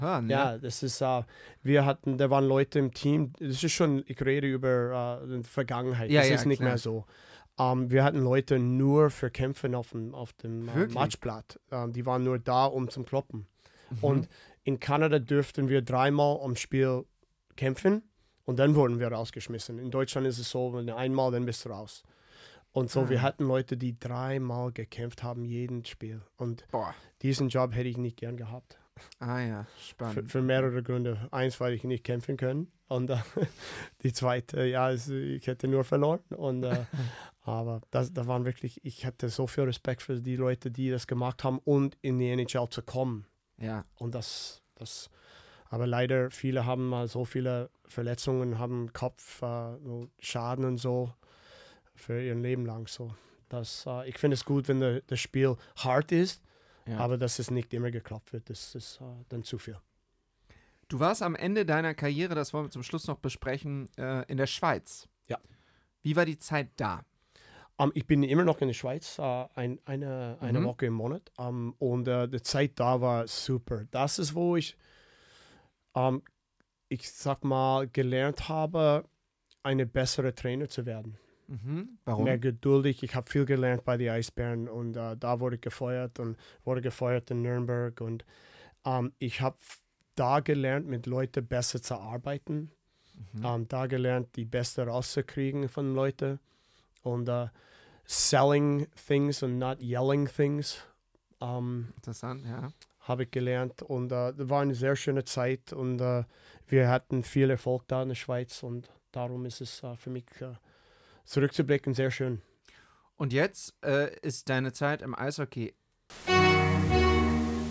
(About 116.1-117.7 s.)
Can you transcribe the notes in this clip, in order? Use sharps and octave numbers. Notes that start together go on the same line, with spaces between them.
F#2 D#3 F#4
D#2 D#3 F#4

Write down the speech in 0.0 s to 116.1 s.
Hören, Ja, das ist, äh, wir hatten, da waren Leute im Team, das ist schon, ich rede über äh, die Vergangenheit, Ja, das ja, ist nicht klar. mehr so. Ähm, wir hatten Leute nur für Kämpfen auf dem, auf dem äh? Matchblatt. Ähm, die waren nur da, um zum Kloppen. Mhm. Und in Kanada dürften wir dreimal am Spiel kämpfen und dann wurden wir rausgeschmissen. In Deutschland ist es so, wenn du einmal, dann bist du raus. Und so, Ah. wir hatten Leute, die dreimal gekämpft haben, jeden Spiel. Und Boah. diesen Job hätte ich nicht gern gehabt. Ah ja, Für, spannend. für mehrere Gründe. Eins, weil ich nicht kämpfen können. Und äh, die zweite, ja, ich hätte nur verloren. Und, äh, aber das, da waren wirklich, ich hatte so viel Respekt für die Leute, die das gemacht haben und in die NHL zu kommen. ja. Und das, das, aber leider, viele haben mal so viele Verletzungen, haben Kopf, äh, so Schaden und so für ihr Leben lang. So. Das, äh, ich finde es gut, wenn der, das Spiel hart ist, ja. aber dass es nicht immer geklappt wird. Das ist äh, dann zu viel. Du warst am Ende deiner Karriere, das wollen wir zum Schluss noch besprechen, äh, in der Schweiz. Ja. Wie war die Zeit da? Ähm, ich bin immer noch in der Schweiz, äh, ein, eine, eine Mhm. Woche im Monat. Ähm, und äh, die Zeit da war super. Das ist, wo ich, ähm, ich sag mal, gelernt habe, eine bessere Trainer zu werden. Mhm. Warum? Mehr geduldig. Ich habe viel gelernt bei den Eisbären und äh, da wurde ich gefeuert und wurde gefeuert in Nürnberg. Und ähm, ich habe da gelernt, mit Leuten besser zu arbeiten. Mhm. Ähm, da gelernt, die Beste rauszukriegen von Leuten. Und äh, selling things und not yelling things ähm, Interessant, ja. habe ich gelernt. Und äh, das war eine sehr schöne Zeit. Und äh, wir hatten viel Erfolg da in der Schweiz. Und darum ist es äh, für mich äh, zurückzublicken sehr schön. Und jetzt äh, ist deine Zeit im Eishockey